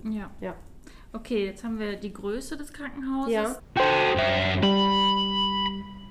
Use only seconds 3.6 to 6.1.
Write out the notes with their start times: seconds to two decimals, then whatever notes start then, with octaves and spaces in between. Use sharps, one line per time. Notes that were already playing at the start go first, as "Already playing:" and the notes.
3.77 F#4 A4 C5 G5
4.16 F#2 E5
4.63 G3 B5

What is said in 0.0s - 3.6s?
ja. Ja. Okay, jetzt haben wir die Größe des Krankenhauses, Ja.